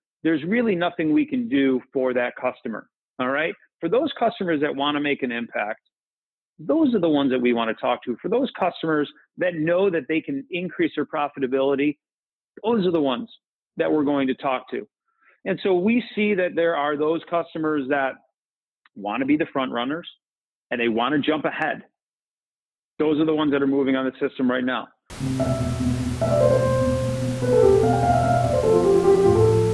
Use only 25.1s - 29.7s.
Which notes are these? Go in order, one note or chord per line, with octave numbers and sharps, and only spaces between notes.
C3
B2 E5
B2
B2
B2
B2 E5
D5
B2 C5
C5
B2
B2
B2
B2
B2 B4
A4
B2 G4
A4
B2 F5
G5
B2 F5
E5
B2 F5
E5
B2 D5
C5
F3 A4
F4
F3 G4
F4
F3 G4
G4
A2 F4
A4
F3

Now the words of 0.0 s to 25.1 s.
there's really nothing we can do for that customer. All right. For those customers that want to make an impact, those are the ones that we want to talk to. For those customers that know that they can increase their profitability, those are the ones that we're going to talk to. And so we see that there are those customers that want to be the front runners and they want to jump ahead. Those are the ones that are moving on the system right now.